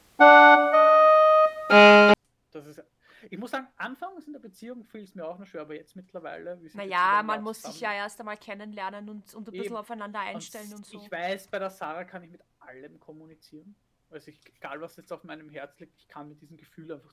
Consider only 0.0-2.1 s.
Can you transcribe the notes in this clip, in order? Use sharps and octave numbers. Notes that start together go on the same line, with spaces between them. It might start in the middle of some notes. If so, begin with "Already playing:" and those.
D4 F#5
D#5
G#3 F6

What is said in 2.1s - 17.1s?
das ist, ich muss sagen, anfangs in der Beziehung fiel es mir auch noch schwer, aber jetzt mittlerweile, naja, man muss sich ja erst einmal kennenlernen und, und ein bisschen Eben. aufeinander einstellen und so. Ich weiß, bei der Sarah kann ich mit allem kommunizieren. Also ich, egal was jetzt auf meinem Herz liegt, ich kann mit diesem Gefühl einfach